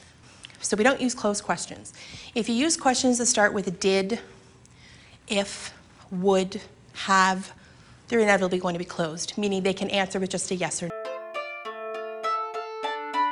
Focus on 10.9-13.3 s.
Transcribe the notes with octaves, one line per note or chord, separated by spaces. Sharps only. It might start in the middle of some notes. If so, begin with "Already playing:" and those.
Already playing: A3
F4 C5
F4 D5
A3
F4
A4 E5
A4 F5
D4 A5
D4 B5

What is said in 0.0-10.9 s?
So we don't use closed questions. If you use questions that start with did, if, would, have, they're inevitably going to be closed, meaning they can answer with just a yes or